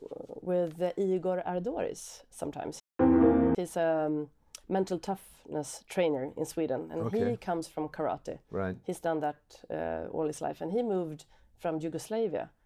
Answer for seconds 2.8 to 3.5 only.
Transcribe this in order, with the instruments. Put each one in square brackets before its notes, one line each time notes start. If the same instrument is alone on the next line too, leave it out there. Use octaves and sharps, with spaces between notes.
[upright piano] E2 C4
E3
A#3
E3